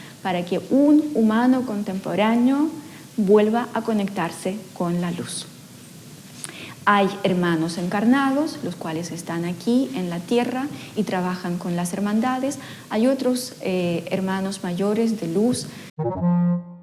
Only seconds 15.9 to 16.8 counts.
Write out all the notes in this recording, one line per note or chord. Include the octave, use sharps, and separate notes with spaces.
D#3
A#2
F#3
F#2
F3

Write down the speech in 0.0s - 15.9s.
para que un humano contemporáneo vuelva a conectarse con la luz. Hay hermanos encarnados, los cuales están aquí en la tierra y trabajan con las hermandades. Hay otros eh, hermanos mayores de luz,